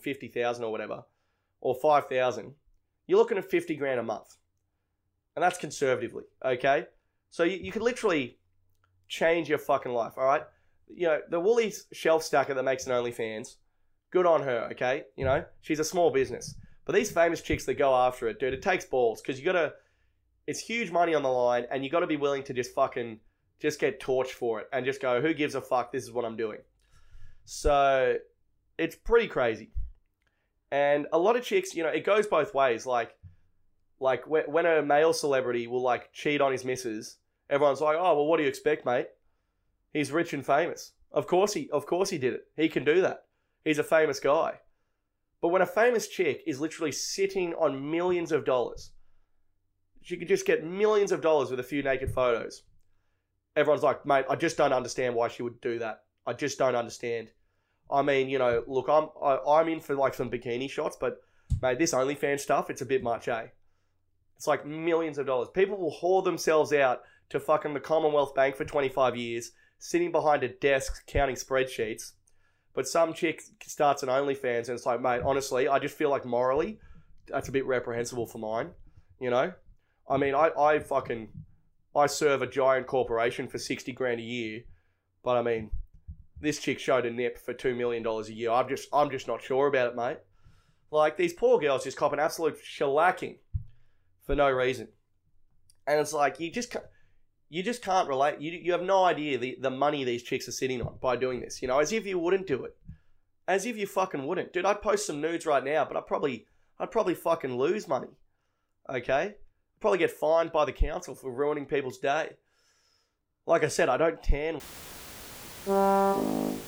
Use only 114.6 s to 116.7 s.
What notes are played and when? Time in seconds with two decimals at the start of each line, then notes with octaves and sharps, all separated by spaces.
115.67 G3
116.14 G#1